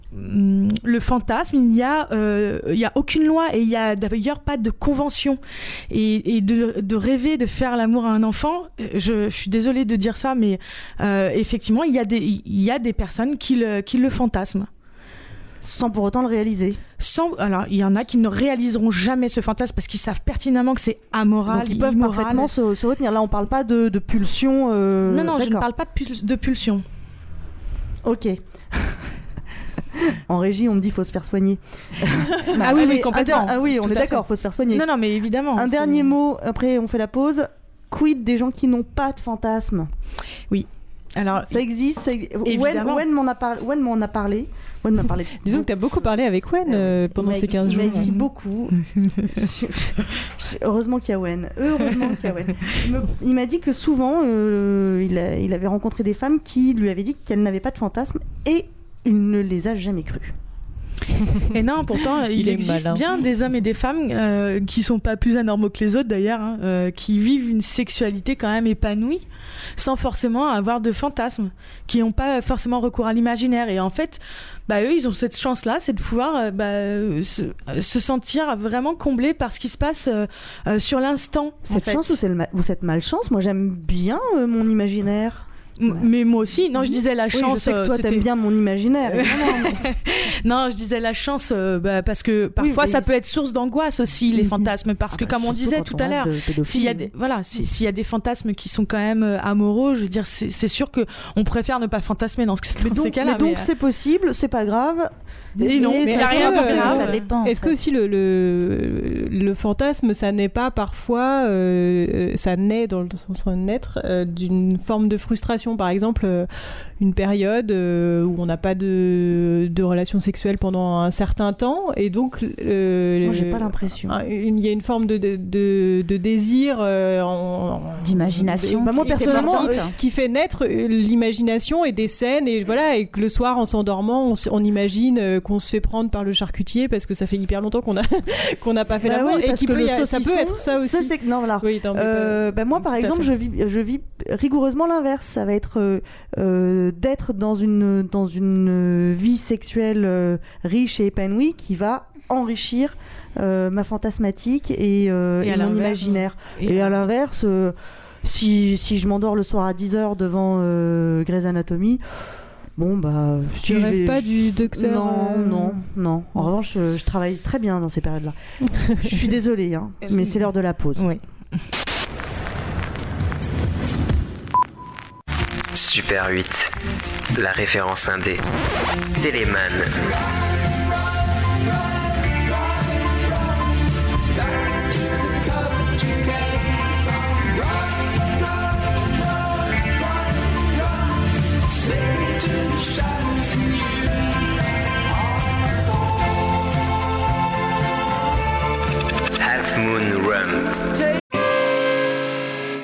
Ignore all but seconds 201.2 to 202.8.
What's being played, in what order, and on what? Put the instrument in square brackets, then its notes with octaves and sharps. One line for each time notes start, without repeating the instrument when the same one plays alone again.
[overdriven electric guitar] C#3 E4 [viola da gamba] C5 [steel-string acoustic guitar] D5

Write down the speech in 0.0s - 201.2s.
le fantasme, il n'y a, euh, il y a aucune loi et il y a d'ailleurs pas de convention. Et, et de, de rêver de faire l'amour à un enfant, euh, je, je suis désolée de dire ça, mais euh, effectivement, il y a des, il y a des personnes qui le, qui le fantasment. Sans pour autant le réaliser. Sans, alors, il y en a qui ne réaliseront jamais ce fantasme parce qu'ils savent pertinemment que c'est amoral, Donc ils peuvent immoral. parfaitement se, se retenir. Là, on parle pas de, de pulsion. euh, Non, non, je ne parle pas de, pul- de pulsion. Ok. En régie, on me dit faut se faire soigner. Ah oui, oui, mais- complètement. ah oui, on Tout est d'accord, faut se faire soigner. Non, non, mais évidemment. Un dernier mot, après on fait la pause. Quid des gens qui n'ont pas de fantasme Oui. Alors, ça existe. ça ex- Wen, m'en a parlé. Wen m'en a parlé. Wen m'a parlé. Disons que tu as beaucoup parlé avec Wen euh, pendant Il ces m'a- 15 il jours. m'a écrit beaucoup. Je- je- Heureusement qu'il y a Wen. Heureusement qu'il y a Wen. Il Il m'a dit que souvent, euh, il, a- il avait rencontré des femmes qui lui avaient dit qu'elles n'avaient pas de fantasme et il ne les a jamais crues. Et non, pourtant, il, existe malin. bien des hommes et des femmes euh, qui sont pas plus anormaux que les autres d'ailleurs, hein, euh, qui vivent une sexualité quand même épanouie, sans forcément avoir de fantasmes, qui n'ont pas forcément recours à l'imaginaire. Et en fait, bah, eux, ils ont cette chance-là, c'est de pouvoir euh, bah, euh, se, se sentir vraiment comblés par ce qui se passe euh, euh, sur l'instant. en Cette fait. chance ou, cette malchance? Moi, j'aime bien euh, mon imaginaire. Mais moi aussi, non, je disais la Oui, chance. je sais que euh, toi, t'aimes bien mon imaginaire. non, je disais la chance euh, bah, parce que parfois ça peut être source d'angoisse aussi les fantasmes parce que bah, comme on disait tout on à l'heure, s'il y a des voilà, si- s'il y a des fantasmes qui sont quand même euh, amoureux, je veux dire c'est sûr que on préfère ne pas fantasmer dans, ce, dans donc, ces cas-là. mais donc euh, c'est possible, c'est pas grave. Et non, mais ça rien de grave. ça dépend. Est-ce que aussi le, le, le fantasme, ça n'est pas parfois, euh, ça naît dans le sens de naître, euh, d'une forme de frustration Par exemple, euh, une période euh, où on n'a pas de, de relation sexuelle pendant un certain temps, et donc. euh, Moi, j'ai pas l'impression. Il y a une forme de, de, de- de désir. D'imagination. Bah, moi, qui fait personnellement, qui fait naître l'imagination et des scènes, et voilà, et que le soir, en s'endormant, on, imagine qu'on se fait prendre par le charcutier parce que ça fait hyper longtemps qu'on a qu'on n'a pas fait Bah l'amour, oui, et qui peut a- ça peut être ça aussi. que- non, voilà. Oui, Euh, bah, moi, par exemple, je vis, je vis rigoureusement l'inverse. Ça va être euh, euh, d'être dans une, dans une vie sexuelle euh, riche et épanouie qui va enrichir euh, ma fantasmatique et, euh, Et et à mon imaginaire. Et- Et, à l'inverse, euh, si, si je m'endors le soir à 10h devant euh, Grey's Anatomy, bon, bah. si Tu je rêves vais- pas du docteur Non, euh, non, non. En revanche, je, je travaille très bien dans ces périodes-là. je suis désolée, hein, mais c'est l'heure de la pause. Oui. Super 8, la référence indé. Téléman.